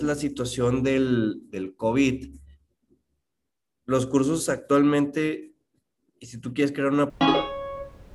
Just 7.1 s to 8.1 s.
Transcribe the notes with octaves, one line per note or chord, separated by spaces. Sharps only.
C#4
G#4
C#5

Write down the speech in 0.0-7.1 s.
la situación del, COVID, los cursos actualmente, y si tú quieres crear una